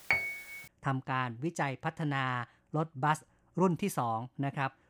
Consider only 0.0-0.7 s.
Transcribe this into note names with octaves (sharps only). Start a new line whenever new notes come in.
C#7